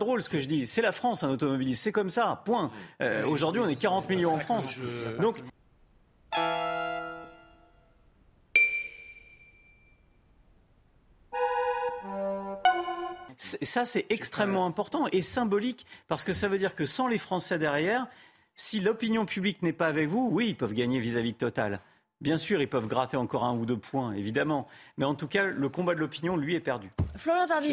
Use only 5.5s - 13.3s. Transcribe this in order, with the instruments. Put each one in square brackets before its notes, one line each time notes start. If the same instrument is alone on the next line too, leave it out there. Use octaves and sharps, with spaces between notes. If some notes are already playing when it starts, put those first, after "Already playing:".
[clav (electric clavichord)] E3 G#5 A5 [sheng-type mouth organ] E5 F5 F6
[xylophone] D7
[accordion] B4 G#5 A#5
G3
[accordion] F4 [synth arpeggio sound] F#5